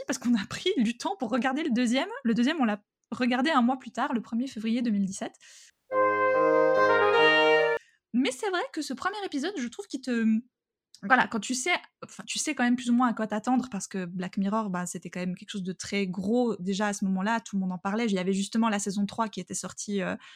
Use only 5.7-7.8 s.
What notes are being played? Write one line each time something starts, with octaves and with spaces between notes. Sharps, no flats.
G#2 C5
D#3
G#2 C5
A#4
G#4
D#3 A#4
D5